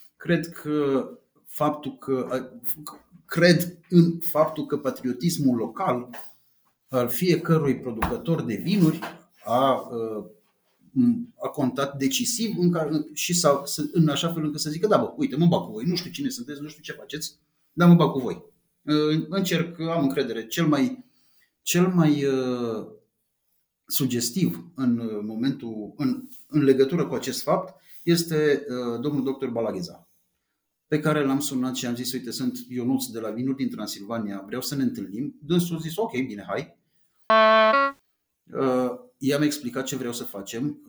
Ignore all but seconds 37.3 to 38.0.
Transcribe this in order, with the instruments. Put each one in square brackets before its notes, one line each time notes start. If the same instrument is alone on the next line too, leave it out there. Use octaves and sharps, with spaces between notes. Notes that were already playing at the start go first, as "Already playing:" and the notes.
Already playing: [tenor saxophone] A3
C#4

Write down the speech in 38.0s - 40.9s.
Uh, i-am explicat ce vreau să facem.